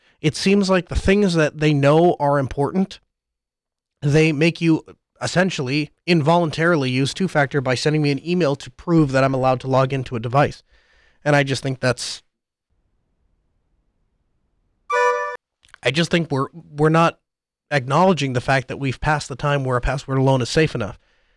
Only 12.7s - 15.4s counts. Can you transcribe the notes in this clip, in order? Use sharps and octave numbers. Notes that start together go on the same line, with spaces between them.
B4 D5 D6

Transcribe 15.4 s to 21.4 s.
I just think we're we're not acknowledging the fact that we've passed the time where a password alone is safe enough.